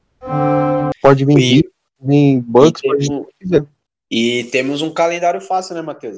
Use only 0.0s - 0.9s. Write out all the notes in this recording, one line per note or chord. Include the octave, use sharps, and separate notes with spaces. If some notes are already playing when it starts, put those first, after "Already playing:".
D3 C4